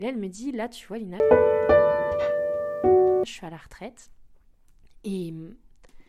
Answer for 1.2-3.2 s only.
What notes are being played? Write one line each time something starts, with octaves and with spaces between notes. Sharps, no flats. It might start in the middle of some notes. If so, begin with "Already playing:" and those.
Already playing: A4 D5
B4
D5
F#4